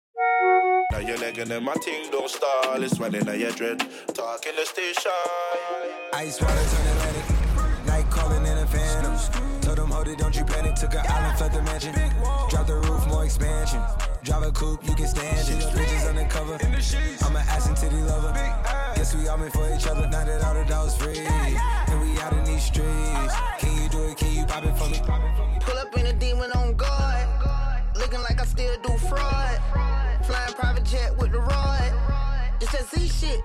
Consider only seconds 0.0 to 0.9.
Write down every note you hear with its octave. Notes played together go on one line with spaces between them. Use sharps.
A#4 F#5
F#4
F#4